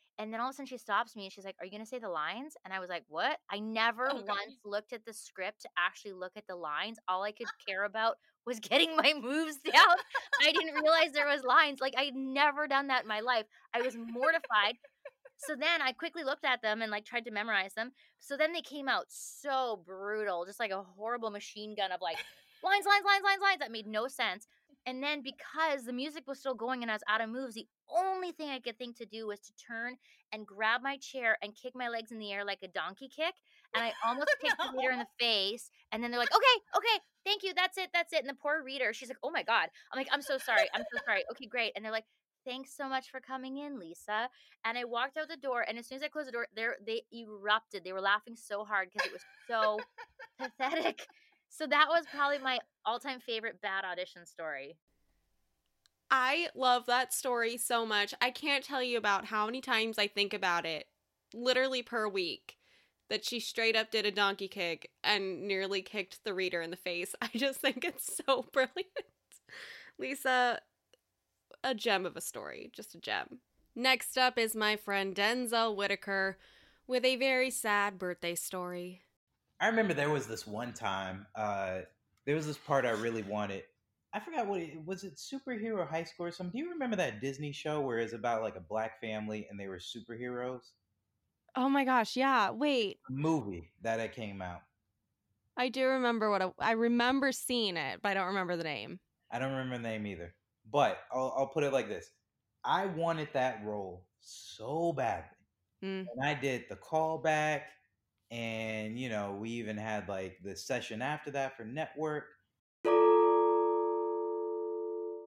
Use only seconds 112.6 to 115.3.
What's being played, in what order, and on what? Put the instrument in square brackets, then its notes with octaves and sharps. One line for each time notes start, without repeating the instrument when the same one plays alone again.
[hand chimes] F4 A4 D5 A#5 D6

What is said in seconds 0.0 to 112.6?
And then all of a sudden she stops me and she's like, Are you going to say the lines? And I was like, What? I never Oh, God. once looked at the script to actually look at the lines. All I could care about was getting my moves down. I didn't realize there was lines. Like I'd never done that in my life. I was mortified. So then I quickly looked at them and like tried to memorize them. So then they came out so brutal, just like a horrible machine gun of like lines, lines, lines, lines, lines that made no sense. And then because the music was still going and I was out of moves, the only thing I could think to do was to turn and grab my chair and kick my legs in the air like a donkey kick. And I almost kicked the reader in the face. And then they're like, okay, okay, thank you. That's it. That's it. And the poor reader, she's like, oh my God. I'm like, I'm so sorry. I'm so sorry. Okay, great. And they're like, thanks so much for coming in, Lisa. And I walked out the door. And as soon as I closed the door, they they erupted. They were laughing so hard because it was so pathetic. So that was probably my all-time favorite bad audition story. I love that story so much. I can't tell you about how many times I think about it, literally per week, that she straight up did a donkey kick and nearly kicked the reader in the face. I just think it's so brilliant. Lisa, a gem of a story, just a gem. Next up is my friend Denzel Whitaker with a very sad birthday story. I remember there was this one time, uh, there was this part I really wanted. I forgot what it was. It superhero high school or something. Do you remember that Disney show where it's about like a black family and they were superheroes? Oh my gosh, yeah. Wait, A movie that it came out. I do remember what I, I remember seeing it, but I don't remember the name. I don't remember the name either. But I'll, I'll put it like this: I wanted that role so badly, Mm. and I did the callback, and you know we even had like the session after that for network.